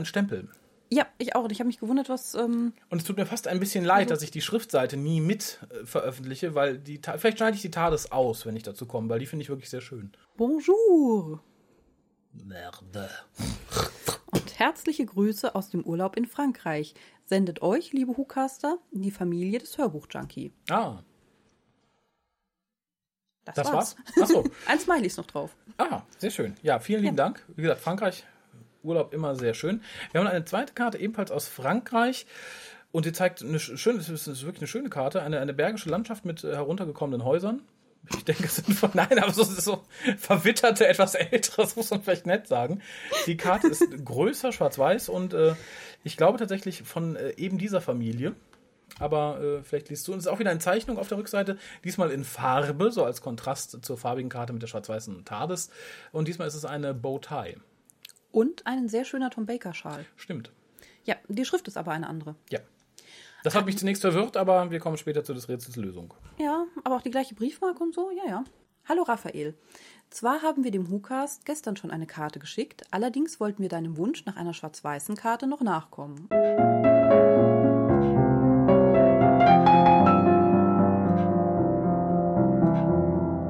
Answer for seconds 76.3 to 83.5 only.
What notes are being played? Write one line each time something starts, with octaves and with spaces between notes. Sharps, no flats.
G#3 E5
A#2 F5
C#4 E5
E5
G#3 C#5
A#2
C#4
C#2
C3
C4
G3 C#5
C4 E5
C3 F5
F5
F3 G5
G#5
F3
G#5
G2
E6
F4
G2
G2
F3
F3
C2
F3
F3
C2
E3
F2
E3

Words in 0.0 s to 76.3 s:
ein Stempel. Ja, ich auch. Und ich habe mich gewundert, was. Ähm, Und es tut mir fast ein bisschen leid, dass ich die Schriftseite nie mit äh, veröffentliche, weil die vielleicht schneide ich die TARDIS aus, wenn ich dazu komme, weil die finde ich wirklich sehr schön. Bonjour Merde. und herzliche Grüße aus dem Urlaub in Frankreich. Sendet euch, liebe Hucaster, die Familie des Hörbuch-Junkie. Ah, Das, das war's. war's? Achso. Ein Smiley ist noch drauf. Ah, sehr schön. Ja, vielen lieben Dank. Wie gesagt, Frankreich, Urlaub immer sehr schön. Wir haben eine zweite Karte ebenfalls aus Frankreich. Und die zeigt eine sch- schöne, es ist wirklich eine schöne Karte, eine, eine bergische Landschaft mit äh, heruntergekommenen Häusern. Ich denke, es sind von, nein, aber so, so verwitterte, etwas älteres, muss man vielleicht nett sagen. Die Karte ist größer, schwarz-weiß und äh, ich glaube tatsächlich von äh, eben dieser Familie. Aber äh, vielleicht liest du. Und es ist auch wieder eine Zeichnung auf der Rückseite, diesmal in Farbe, so als Kontrast zur farbigen Karte mit der schwarz-weißen TARDIS. Und diesmal ist es eine Bowtie. Und ein sehr schöner Tom Baker-Schal. Stimmt. Ja, die Schrift ist aber eine andere. Ja. Das hat mich zunächst verwirrt, aber wir kommen später zu des Rätsels Lösung. Ja, aber auch die gleiche Briefmarke und so, ja, ja. Hallo Raphael. Zwar haben wir dem WhoCast gestern schon eine Karte geschickt, allerdings wollten wir deinem Wunsch nach einer schwarz-weißen Karte noch nachkommen.